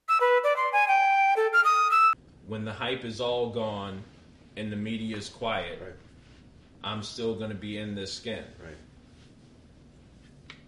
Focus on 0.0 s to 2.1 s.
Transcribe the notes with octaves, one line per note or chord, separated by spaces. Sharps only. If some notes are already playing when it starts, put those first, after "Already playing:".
E6
B4
D5
C6
G#5
G5
A4
F6
D#6
E6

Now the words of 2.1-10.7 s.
when the hype is all gone and the media is quiet, Right. I'm still going to be in this skin. Right.